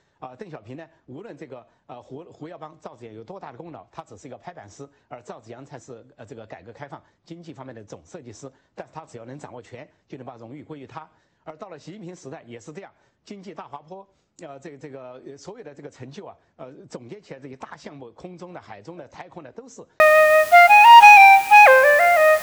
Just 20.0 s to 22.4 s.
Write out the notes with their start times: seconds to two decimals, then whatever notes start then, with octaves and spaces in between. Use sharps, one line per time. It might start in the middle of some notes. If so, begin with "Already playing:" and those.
Already playing: D#5
20.52 F5
20.69 G#5
20.84 A#5
21.02 G#5
21.17 G5
21.51 G#5
21.67 C5
21.84 D5
21.99 F5
22.17 D#5